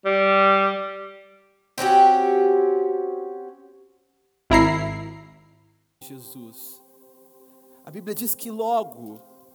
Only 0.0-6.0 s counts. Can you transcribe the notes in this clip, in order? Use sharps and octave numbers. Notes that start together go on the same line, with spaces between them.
G3
C4 C#4 F#4 G4
G#1 E4 A#5 C7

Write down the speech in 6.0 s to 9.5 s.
Jesus. A Bíblia diz que logo,